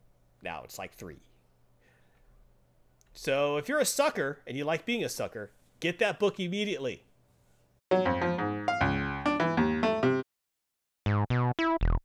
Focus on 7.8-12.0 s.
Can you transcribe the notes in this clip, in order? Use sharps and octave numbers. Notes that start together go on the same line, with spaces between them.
F#3
F2
F3
G#2
F5
C#2
D4
E3
D#2
A3
C3
G#2
B2
E4
E1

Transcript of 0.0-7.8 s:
Now it's like 3. So, if you're a sucker and you like being a sucker, get that book immediately.